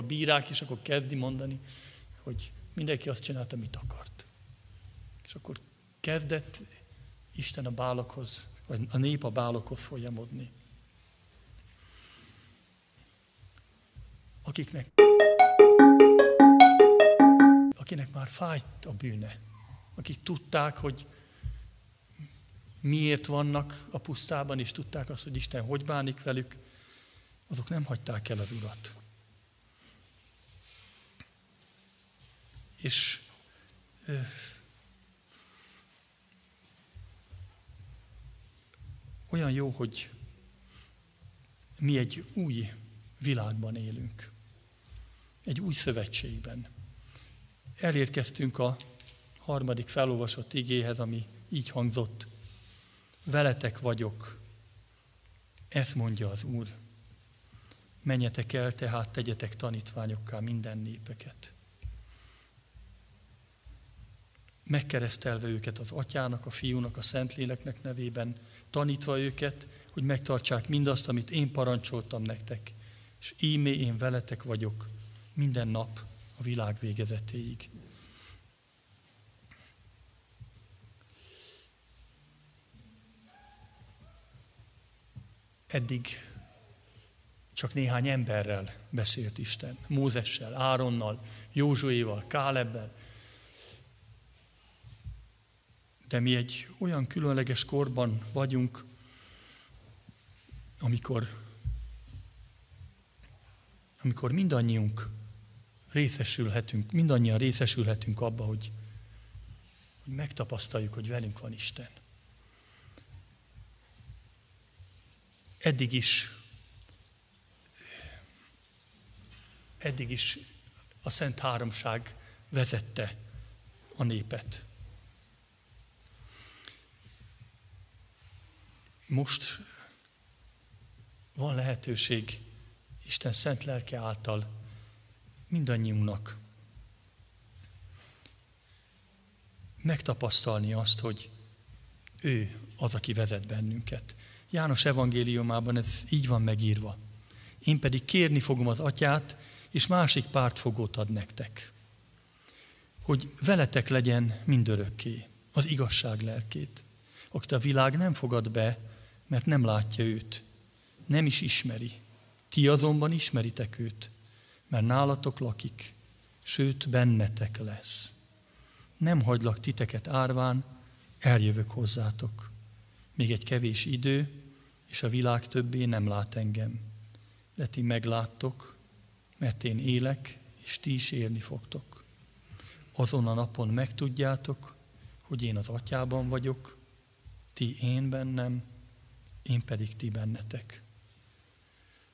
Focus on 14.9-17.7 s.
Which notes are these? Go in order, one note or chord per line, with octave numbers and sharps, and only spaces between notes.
G#4
D#5
F#5
G#4
C#4
G#4
C#5
C#4
F#5
G#4
D#5
C#4
C#4